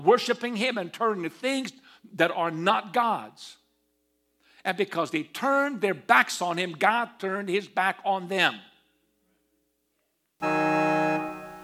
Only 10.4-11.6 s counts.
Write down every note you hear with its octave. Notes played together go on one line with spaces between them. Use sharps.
D#3 F#3 D#4 G#5 E6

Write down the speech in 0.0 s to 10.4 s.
worshiping Him, and turning to things that are not God's. And because they turned their backs on him, God turned his back on them.